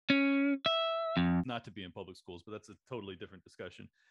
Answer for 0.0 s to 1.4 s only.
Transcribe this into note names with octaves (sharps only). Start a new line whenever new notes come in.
C#4
E5
F2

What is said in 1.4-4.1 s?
not to be in public schools, but that's a totally different discussion.